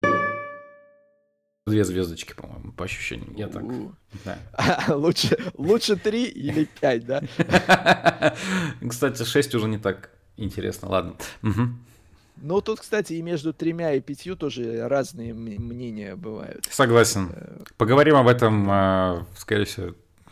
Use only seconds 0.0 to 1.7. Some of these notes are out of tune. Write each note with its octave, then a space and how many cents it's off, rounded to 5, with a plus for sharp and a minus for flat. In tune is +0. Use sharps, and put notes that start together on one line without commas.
D5 -25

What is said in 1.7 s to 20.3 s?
две звездочки, по-моему, по ощущениям. Я так. Да. лучше, лучше три или пять, да? Кстати, 6 уже не так интересно, ладно. Угу. Ну, тут, кстати, и между тремя и пятью тоже разные мнения бывают. Согласен. Э, Поговорим об этом, а, скорее всего,